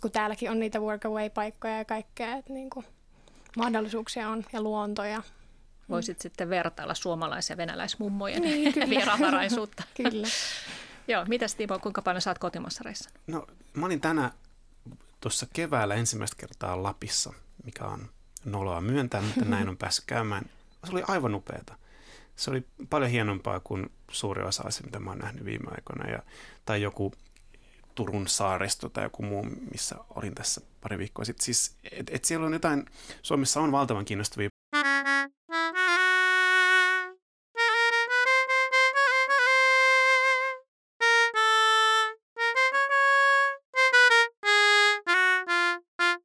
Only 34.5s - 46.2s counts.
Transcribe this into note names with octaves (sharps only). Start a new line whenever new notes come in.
D4
C#4
C#4
E4
F#4
F4
F#4
A#4
A4
A#4
A#4
B4
C5
C5
C5
C#5
B4
C5
C#5
B4
C5
A#4
A4
A#4
C5
C#5
C#5
C5
B4
A#4
G#4
F4
F#4
F4
F4